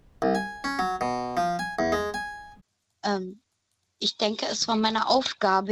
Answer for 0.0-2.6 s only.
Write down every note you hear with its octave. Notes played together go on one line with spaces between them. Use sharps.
C2
G#5
C#4
F#3
B2
F3
G#5
E2
G#3
G#5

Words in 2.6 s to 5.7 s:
Ähm, ich denke, es war meine Aufgabe,